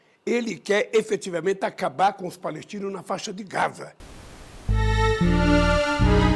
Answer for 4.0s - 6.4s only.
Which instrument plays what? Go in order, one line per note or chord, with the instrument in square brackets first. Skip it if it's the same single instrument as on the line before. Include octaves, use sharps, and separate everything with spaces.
[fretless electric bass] G#1 [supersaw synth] A4 A#6
[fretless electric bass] D#1 F3 [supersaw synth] D4 F6
[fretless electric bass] F#1 B1 F#2 [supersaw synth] D#4 G#4 B5